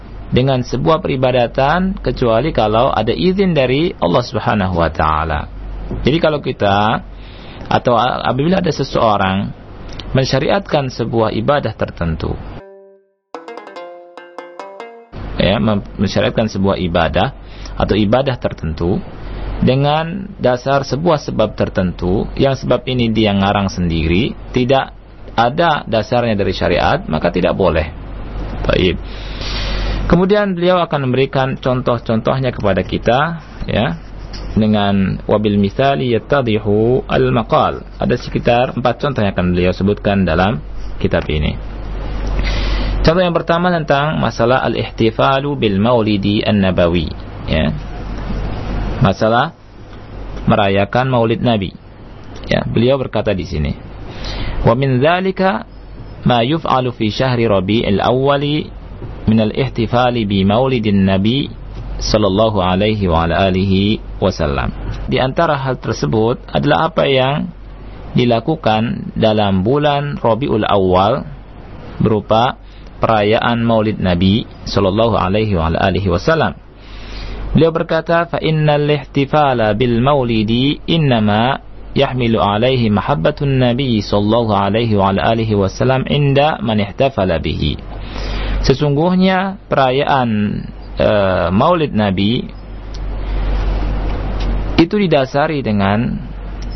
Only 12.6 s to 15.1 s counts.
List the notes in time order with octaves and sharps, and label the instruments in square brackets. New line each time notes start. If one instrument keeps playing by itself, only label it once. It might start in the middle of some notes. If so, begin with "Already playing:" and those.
Already playing: [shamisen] G3
E3
A#3
G#3
G3
F3
F3
F3
G3
A#3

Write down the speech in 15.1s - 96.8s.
ya, mensyariatkan sebuah ibadah atau ibadah tertentu dengan dasar sebuah sebab tertentu yang sebab ini dia ngarang sendiri, tidak ada dasarnya dari syariat, maka tidak boleh. Baik. Kemudian beliau akan memberikan contoh-contohnya kepada kita ya dengan wabil misali yattadihu al maqal. Ada sekitar empat contoh yang akan beliau sebutkan dalam kitab ini. Contoh yang pertama tentang masalah al-ihtifalu bil maulidi an-nabawi ya. Masalah merayakan maulid Nabi. Ya, beliau berkata di sini. Wa min dzalika ma yuf'alu fi syahri Rabi'il awwali min al-ihtifali bi maulidin Nabi sallallahu alaihi wa ala alihi wasallam. Di antara hal tersebut adalah apa yang dilakukan dalam bulan Rabiul Awal berupa perayaan Maulid Nabi sallallahu alaihi wasallam. Beliau berkata, "Fa innal ihtifala bil maulidi innama yahmilu alaihi mahabbatun nabi sallallahu alaihi wa alihi wasallam inda man ihtafala bihi." Sesungguhnya perayaan uh, Maulid Nabi itu didasari dengan